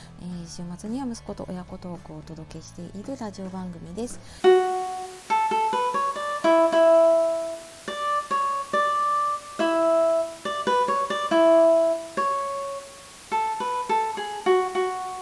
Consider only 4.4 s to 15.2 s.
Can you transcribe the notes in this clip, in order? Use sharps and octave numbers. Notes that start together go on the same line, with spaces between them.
F#4
A4
A4
B4
C#5
D5
E4 E5
E4 E5
D5
C#5
D5
E4 E5
D5
B4
C#5
D5
E4 E5
C#5
A4
B4
A4
G#4
F#4
F#4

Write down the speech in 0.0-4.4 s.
えー、週末には息子と親子トークをお届けしているラジオ番組です。